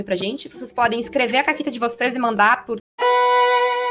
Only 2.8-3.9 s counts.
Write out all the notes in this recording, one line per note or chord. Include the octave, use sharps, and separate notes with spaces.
B4 F#5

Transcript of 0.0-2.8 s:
pra gente. Vocês podem escrever a caquita de vocês e mandar por